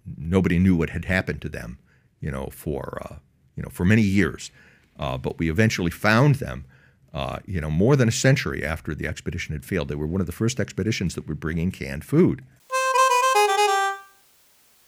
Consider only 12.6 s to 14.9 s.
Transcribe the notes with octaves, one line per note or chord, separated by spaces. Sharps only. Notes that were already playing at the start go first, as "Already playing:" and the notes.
C5
B4
C5
B4
C5
G#4
G4
G#4
G4